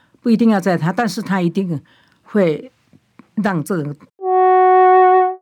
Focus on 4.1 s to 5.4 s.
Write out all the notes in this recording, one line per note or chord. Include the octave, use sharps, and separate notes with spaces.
F#4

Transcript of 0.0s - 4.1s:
不一定要在他，但是他一定会让这个